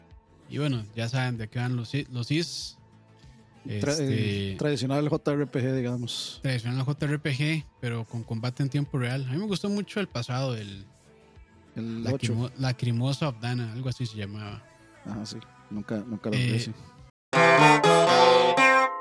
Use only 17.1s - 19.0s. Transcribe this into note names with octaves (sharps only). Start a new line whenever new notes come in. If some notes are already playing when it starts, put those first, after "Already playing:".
C3 E3
D3 A3 A#4
E3 G#4
B2 F3
C4